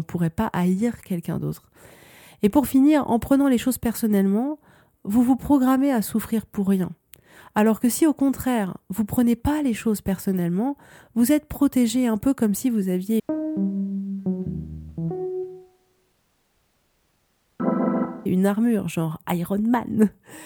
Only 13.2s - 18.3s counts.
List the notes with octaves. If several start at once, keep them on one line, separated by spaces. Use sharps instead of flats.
D#4
G3
F#3
D#2
E3
F#4
F3 G3 A3 B3 C4 E4